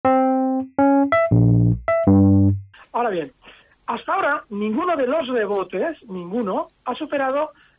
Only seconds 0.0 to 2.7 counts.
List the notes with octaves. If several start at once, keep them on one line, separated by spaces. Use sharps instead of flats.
C4
C#4
E5
A#1
E5
G2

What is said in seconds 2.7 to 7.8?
Ahora bien, hasta ahora ninguno de los rebotes, ninguno, ha superado